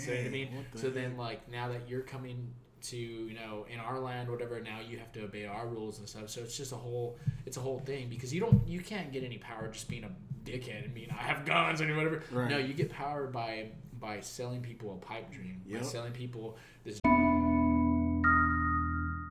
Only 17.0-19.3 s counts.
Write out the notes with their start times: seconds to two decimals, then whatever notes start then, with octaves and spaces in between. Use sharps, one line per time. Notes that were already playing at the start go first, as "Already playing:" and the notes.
17.04 E1 B3 D4 E5 B5 C#7
18.24 D#6 F6 A#6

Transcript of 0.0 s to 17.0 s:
So you know I mean? the So then, like now that you're coming to you know in our land, whatever, now you have to obey our rules and stuff. So it's just a whole, it's a whole thing because you don't, you can't get any power just being a dickhead and being I have guns and whatever. Right. No, you get power by by selling people a pipe dream, by selling people this